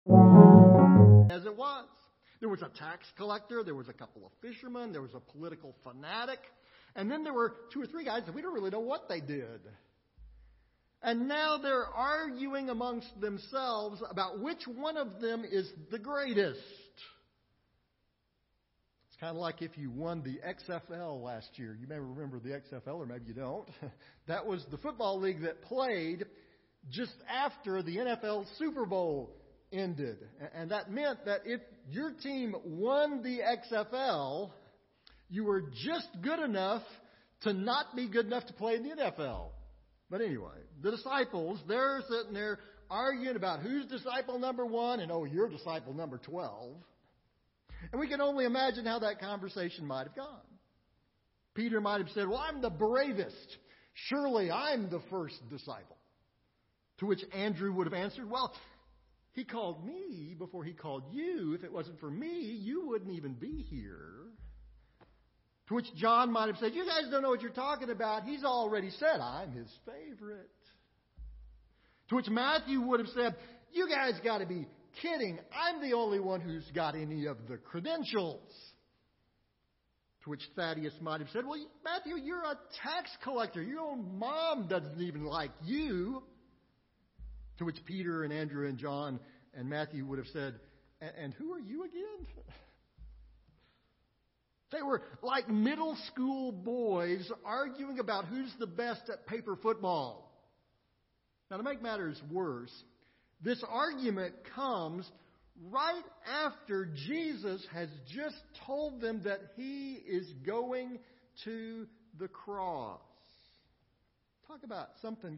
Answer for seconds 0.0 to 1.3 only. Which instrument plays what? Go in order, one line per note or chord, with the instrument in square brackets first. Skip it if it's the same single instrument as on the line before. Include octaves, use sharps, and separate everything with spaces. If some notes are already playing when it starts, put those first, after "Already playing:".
[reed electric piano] A2 [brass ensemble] F#3
[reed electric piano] E3 G#3
A2
F#3 C#4
G#2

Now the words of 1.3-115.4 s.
as it was. There was a tax collector, there was a couple of fishermen, there was a political fanatic, and then there were two or three guys that we don't really know what they did. And now they're arguing amongst themselves about which one of them is the greatest. It's kind of like if you won the XFL last year. You may remember the XFL, or maybe you don't. that was the football league that played just after the NFL Super Bowl ended. And that meant that if your team won the XFL, you were just good enough to not be good enough to play in the NFL. But anyway, the disciples, they're sitting there arguing about who's disciple number one and oh, you're disciple number 12. And we can only imagine how that conversation might have gone. Peter might have said, well, I'm the bravest. Surely I'm the first disciple. To which Andrew would have answered, well, he called me before he called you. If it wasn't for me, you wouldn't even be here. To which John might have said, You guys don't know what you're talking about. He's already said, I'm his favorite. To which Matthew would have said, You guys got to be kidding. I'm the only one who's got any of the credentials. To which Thaddeus might have said, Well, Matthew, you're a tax collector. Your own mom doesn't even like you. To which Peter and Andrew and John and Matthew would have said, And who are you again? They were like middle school boys arguing about who's the best at paper football. Now, to make matters worse, this argument comes right after Jesus has just told them that he is going to the cross. Talk about something